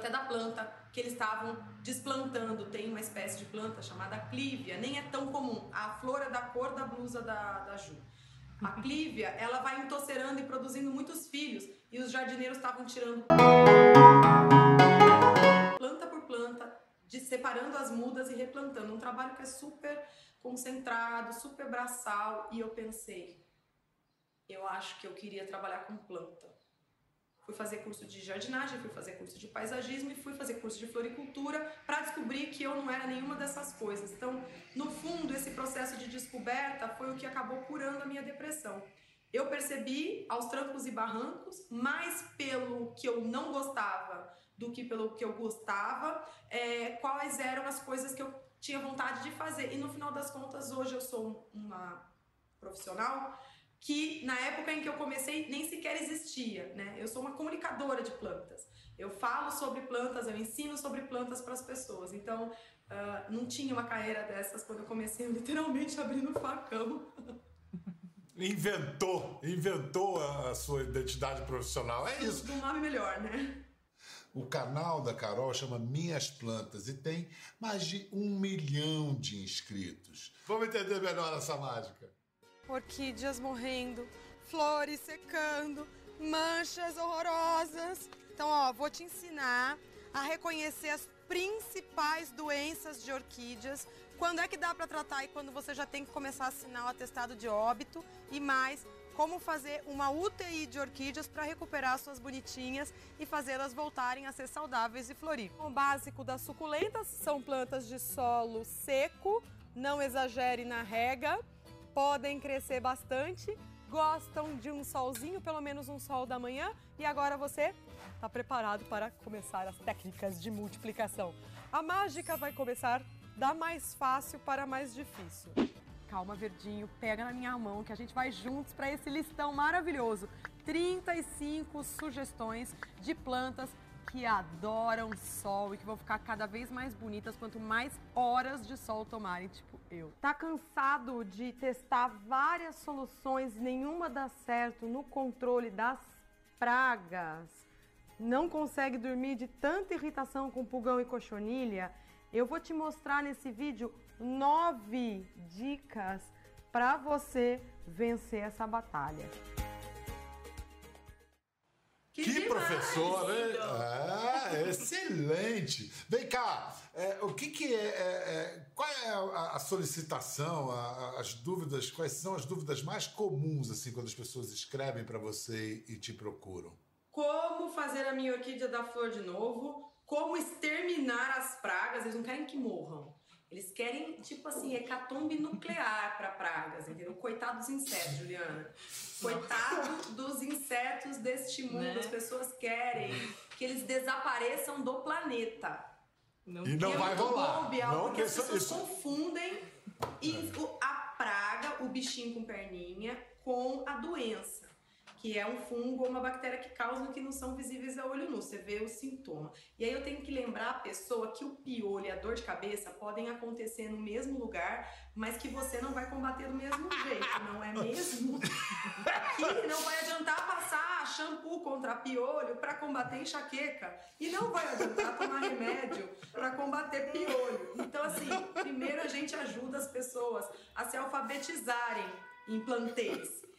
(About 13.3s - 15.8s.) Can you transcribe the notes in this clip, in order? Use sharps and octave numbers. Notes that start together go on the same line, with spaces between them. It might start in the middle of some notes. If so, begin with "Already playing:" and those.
Already playing: E2 E4
B3
G#3
C#3
E2
C#3
F#3 F#4
G#4
G#2
B4
F#3
C#5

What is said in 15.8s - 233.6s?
planta por planta, de, separando as mudas e replantando. Um trabalho que é super concentrado, super braçal. E eu pensei, eu acho que eu queria trabalhar com planta. Fui fazer curso de jardinagem, fui fazer curso de paisagismo e fui fazer curso de floricultura para descobrir que eu não era nenhuma dessas coisas. Então, no fundo, esse processo de descoberta foi o que acabou curando a minha depressão. Eu percebi aos trancos e barrancos, mais pelo que eu não gostava do que pelo que eu gostava, é, quais eram as coisas que eu tinha vontade de fazer. E no final das contas, hoje eu sou uma profissional que na época em que eu comecei nem sequer existia, né? Eu sou uma comunicadora de plantas. Eu falo sobre plantas, eu ensino sobre plantas para as pessoas. Então, uh, não tinha uma carreira dessas quando eu comecei, eu literalmente abrindo facão. Inventou, inventou a sua identidade profissional, é isso. Do nome melhor, né? O canal da Carol chama Minhas Plantas e tem mais de um milhão de inscritos. Vamos entender melhor essa mágica orquídeas morrendo, flores secando, manchas horrorosas. Então, ó, vou te ensinar a reconhecer as principais doenças de orquídeas, quando é que dá para tratar e quando você já tem que começar a assinar o atestado de óbito e mais como fazer uma UTI de orquídeas para recuperar suas bonitinhas e fazê-las voltarem a ser saudáveis e florir. O básico das suculentas são plantas de solo seco, não exagere na rega podem crescer bastante, gostam de um solzinho, pelo menos um sol da manhã, e agora você está preparado para começar as técnicas de multiplicação. A mágica vai começar da mais fácil para a mais difícil. Calma, Verdinho, pega na minha mão que a gente vai juntos para esse listão maravilhoso. 35 sugestões de plantas que adoram sol e que vão ficar cada vez mais bonitas quanto mais horas de sol tomarem, tipo eu. Tá cansado de testar várias soluções, nenhuma dá certo no controle das pragas? Não consegue dormir de tanta irritação com pulgão e cochonilha? Eu vou te mostrar nesse vídeo nove dicas para você vencer essa batalha. Que, que professor, hein? É, excelente. Vem cá, é, o que, que é, é, é Qual é a, a solicitação, a, as dúvidas, quais são as dúvidas mais comuns, assim, quando as pessoas escrevem para você e te procuram? Como fazer a minha orquídea dar flor de novo? Como exterminar as pragas? Eles não querem que morram. Eles querem, tipo assim, hecatombe nuclear para pragas, entendeu? Coitado dos insetos, Juliana. Coitado dos insetos deste mundo. Né? As pessoas querem que eles desapareçam do planeta. Não, e não vai rolar. Bobe, não, porque as pessoas isso... confundem a praga, o bichinho com perninha, com a doença. Que é um fungo ou uma bactéria que causam que não são visíveis a olho nu. Você vê o sintoma. E aí eu tenho que lembrar a pessoa que o piolho e a dor de cabeça podem acontecer no mesmo lugar, mas que você não vai combater do mesmo jeito, não é mesmo? que não vai adiantar passar shampoo contra piolho para combater enxaqueca e não vai adiantar tomar remédio para combater piolho. Então assim, primeiro a gente ajuda as pessoas a se alfabetizarem em plantês